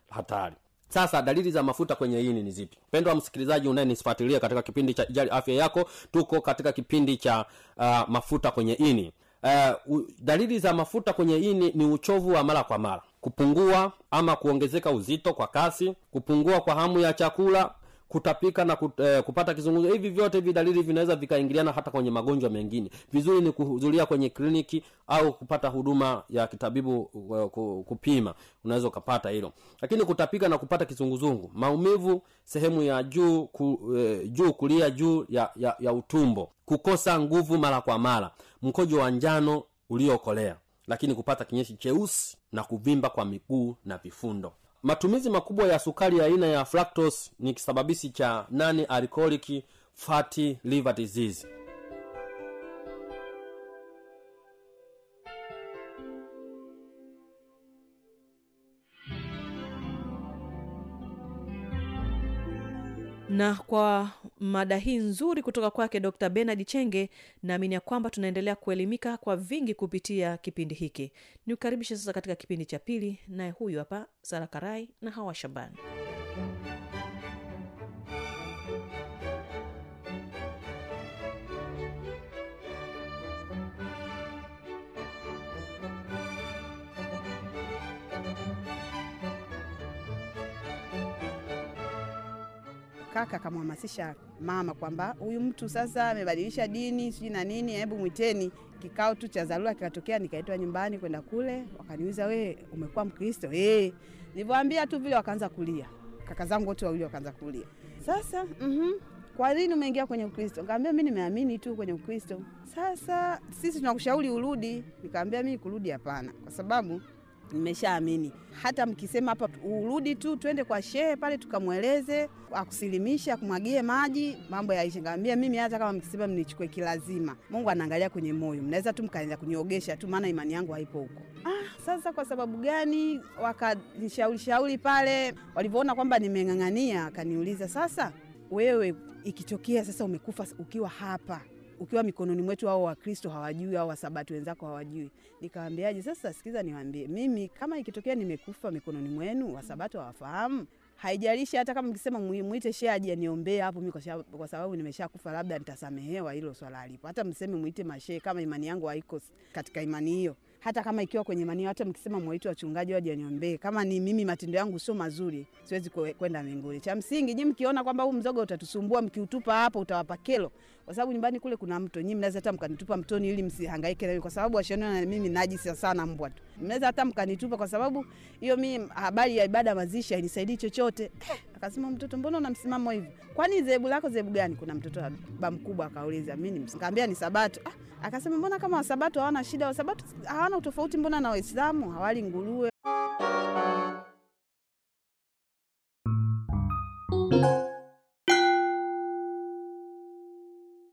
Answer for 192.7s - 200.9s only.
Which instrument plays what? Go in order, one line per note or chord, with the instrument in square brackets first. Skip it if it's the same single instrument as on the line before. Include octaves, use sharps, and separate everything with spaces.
[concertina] C#4 G#4 D6 [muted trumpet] G#5
[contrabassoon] G2 [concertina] F#4 G4 [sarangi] A#4 [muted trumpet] C#5
[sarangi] F#3 [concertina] A4 F#5
[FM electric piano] A2
C#2 G2
D#6
F#2 F#4
C#3 C4 F4 A#4
C5 F#5 G#5
[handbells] F4 G5 F#6